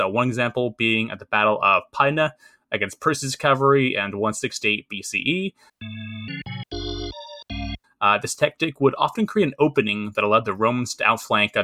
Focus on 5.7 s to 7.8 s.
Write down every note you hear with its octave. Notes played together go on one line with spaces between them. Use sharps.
G#2 A3
D3 F3 C#4
A2 C3 F#3 G#5
F#1 F#2 D4 F4 G#4 F5
D5 A#5
A#1 G2 G#3 C#4 F5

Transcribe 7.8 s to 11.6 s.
Uh, this tactic would often create an opening that allowed the Romans to outflank uh,